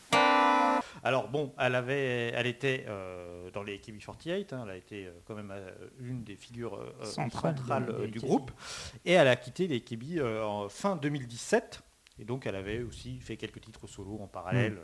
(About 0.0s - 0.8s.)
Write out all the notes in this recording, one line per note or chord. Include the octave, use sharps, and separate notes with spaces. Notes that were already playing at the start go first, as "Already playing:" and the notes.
A#3 C4 D4 B4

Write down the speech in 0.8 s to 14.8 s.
Alors bon, elle avait, elle était euh, dans les KB48, hein, elle a été euh, quand même euh, une des figures euh, Centrales du groupe, et elle a quitté les KB euh, en fin 2017. Et donc elle avait aussi fait quelques titres solo en parallèle, Mm.